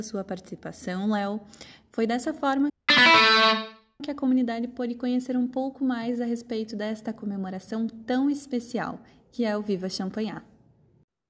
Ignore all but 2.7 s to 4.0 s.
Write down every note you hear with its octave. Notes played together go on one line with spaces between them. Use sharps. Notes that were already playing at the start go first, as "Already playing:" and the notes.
D4
B3
E4
A3